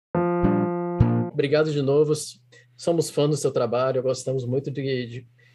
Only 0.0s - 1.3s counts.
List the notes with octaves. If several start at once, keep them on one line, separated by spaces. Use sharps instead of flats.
F3
A#2 G3 D4
A#2 A#3 D4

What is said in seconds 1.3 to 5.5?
obrigado de novo. Somos fãs do seu trabalho, gostamos muito de, de